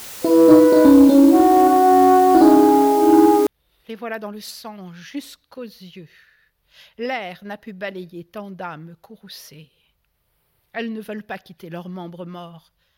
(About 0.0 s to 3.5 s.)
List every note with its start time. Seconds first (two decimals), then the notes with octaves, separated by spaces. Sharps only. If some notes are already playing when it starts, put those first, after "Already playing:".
0.24 E4 B4
0.48 D#4
0.72 D#4
0.85 C#4
1.09 C#4
1.33 F#4
1.69 F#4
2.35 E4
2.41 D#4 G#4